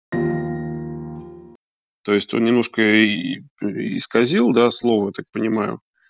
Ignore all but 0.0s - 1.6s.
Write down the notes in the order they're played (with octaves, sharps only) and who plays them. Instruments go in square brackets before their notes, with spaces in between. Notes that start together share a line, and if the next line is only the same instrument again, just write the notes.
[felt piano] D#2 F3 F4 A#6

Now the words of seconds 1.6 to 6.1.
то есть он немножко исказил, да, слово, я так понимаю.